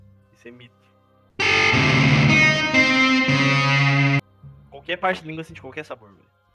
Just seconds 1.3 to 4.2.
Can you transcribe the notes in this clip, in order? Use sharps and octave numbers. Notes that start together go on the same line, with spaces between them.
G4 A4
D2 C3
D#4
C4
C#3